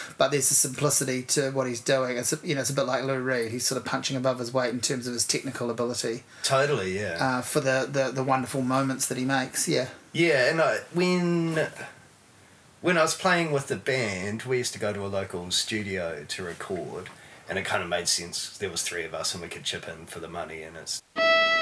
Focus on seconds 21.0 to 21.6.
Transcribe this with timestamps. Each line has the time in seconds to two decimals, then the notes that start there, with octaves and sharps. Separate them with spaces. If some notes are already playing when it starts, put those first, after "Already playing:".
21.18 E5